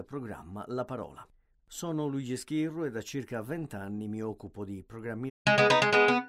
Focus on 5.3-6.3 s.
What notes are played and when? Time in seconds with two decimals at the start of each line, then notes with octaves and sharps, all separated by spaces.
5.47 G#3
5.58 G#3 B3
5.70 B3 D#4
5.82 G#3
5.93 G#3 B3
6.08 B3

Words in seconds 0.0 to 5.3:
programma La parola. Sono Luigi Schirru e da circa vent'anni mi occupo di programmi